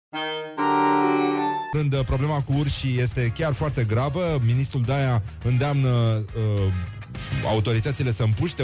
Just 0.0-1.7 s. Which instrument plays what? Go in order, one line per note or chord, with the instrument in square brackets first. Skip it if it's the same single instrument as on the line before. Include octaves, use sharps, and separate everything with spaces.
[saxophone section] D#3
[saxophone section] D3 F#3 G4 [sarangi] A#4
[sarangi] F#4
A5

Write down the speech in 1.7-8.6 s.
rând problema cu urșii este chiar foarte gravă. Ministrul Daia îndeamnă uh, autoritățile să împuște